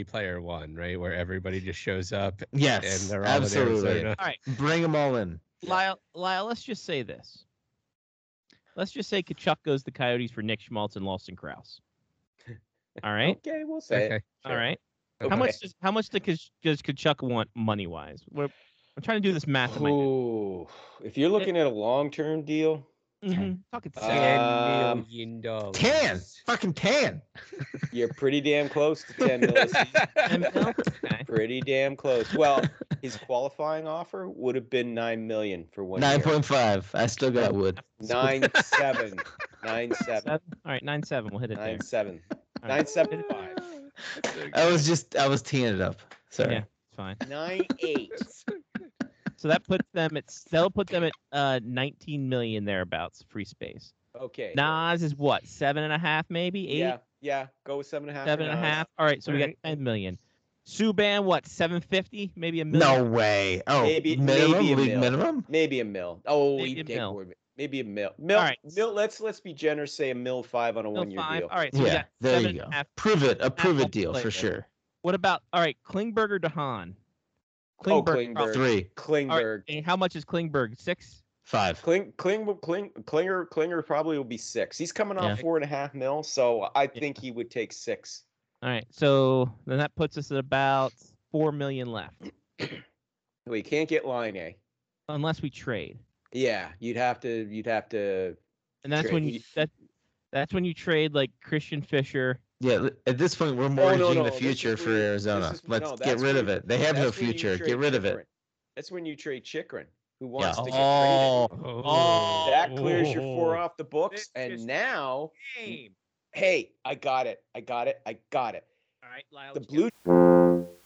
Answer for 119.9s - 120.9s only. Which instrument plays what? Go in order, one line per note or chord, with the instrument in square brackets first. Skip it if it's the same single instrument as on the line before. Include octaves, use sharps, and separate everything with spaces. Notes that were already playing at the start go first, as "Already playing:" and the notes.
[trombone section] F2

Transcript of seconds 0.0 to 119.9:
Player One, right? Where everybody just shows up Yes, and they're all in absolutely. Arizona. all right, Bring them all in. Lyle, Lyle, let's just say this. Let's just say Tkachuk goes the Coyotes for Nick Schmaltz and Lawson Crouse. All right, Okay, we'll say Okay. it. Sure. right. Okay. How much does how much does Kach- does Tkachuk want money wise? What I'm trying to do this math. in my head. Ooh, if you're looking at a long-term deal, Mhm. Talking Uh. Ten Um, million dollars. Tan, fucking ten. you're pretty damn close to 10 mil a season. Ten mil? Okay. Pretty damn close. Well, his qualifying offer would have been nine million for one Nine year. point five. I still got wood. Nine seven. Nine seven. Seven? All right, nine seven. We'll hit it there. Nine seven. All right. Nine seven five. I was just I was teeing it up. Sorry. Yeah, it's fine. Nine eight. So that puts them at that'll put them at uh 19 million thereabouts free space. Okay. Nas is what seven and a half, maybe eight, Yeah, yeah. Go with seven and a half. seven for and a Nas. half. All right, so we got Alright. 10 million. Subban, what 750, maybe a million. No way. Oh, Maybe- minimum maybe a league mil. minimum. Maybe a mil. Oh, Maybe you a take mil. more. Maybe a mil. Mil. All right. Mil. Let's let's be generous. Say a mil five on a Mil one year five. deal. All right, so we Yeah, there you go. a half. Prove it. A prove it deal for sure. What about all right, Klingberg or de Haan? Oh, Klingberg. Three, All right, Klingberg. and how much is Klingberg? Six. five. Kling, Kling, Kling, Klinger, Klinger probably will be six. He's coming off Yeah. four and a half mil, so I think he would take six. All right, so then that puts us at about four million left, We can't get Laine. unless we trade. Yeah, you'd have to. You'd have to. And that's when you that that's when you trade like Christian Fischer. Yeah, at this point we're Oh, mortgaging no, no, the future is for when- Arizona. is- Let's no, get rid of it. They have no that's when you future. Get rid of it. Chychrun. That's when you trade Chychrun, who wants to get Oh, traded. oh, That clears your four oh. off the books, This and now, game. hey, I got it. I got it. I got it. All right, Lyle. The Blue.